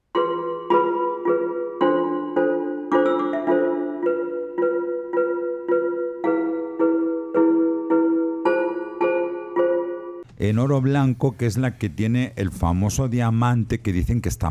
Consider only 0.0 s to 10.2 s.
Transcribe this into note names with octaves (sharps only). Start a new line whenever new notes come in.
F4 G#4 B4 C6
F4 G#4 B4 B5
F4 G#4 B4
D4 F4 A4 C5 C6
D4 F4 A4 C5
D4 F4 A4 C5 D6
E6
D6
E5
D4 F4 A4 C5 E5
F4 B4
F4 B4
F4 B4
F4 B4
E4 G#4 B4 F5
E4 G#4 B4
E4 G#4 B4
E4 G#4 B4
F4 G#4 C5 A5
F4 G#4 C5 A5
F4 G#4 C5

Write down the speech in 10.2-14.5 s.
en oro blanco, que es la que tiene el famoso diamante que dicen que está